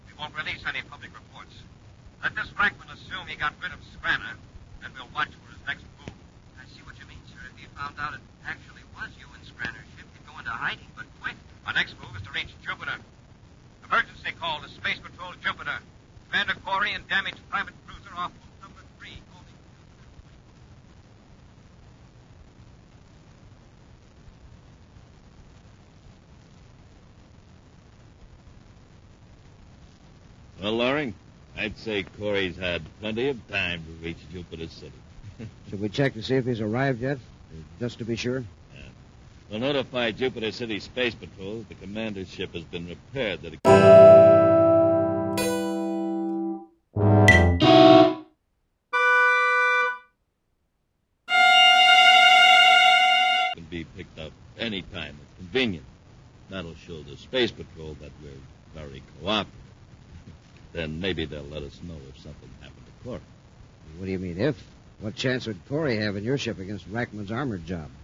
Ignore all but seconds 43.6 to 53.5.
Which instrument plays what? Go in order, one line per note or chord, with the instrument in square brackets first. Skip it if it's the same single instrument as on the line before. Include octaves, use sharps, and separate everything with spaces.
[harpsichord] A1 G2 C3 [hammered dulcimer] G3 E4
[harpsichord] B4
[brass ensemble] B1 E2 G3 [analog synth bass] G#2
[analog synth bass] F2 [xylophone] B6
[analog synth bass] C3 [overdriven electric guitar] D#4 F#4 [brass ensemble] E4
[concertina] B4 D6
[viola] F5 F#5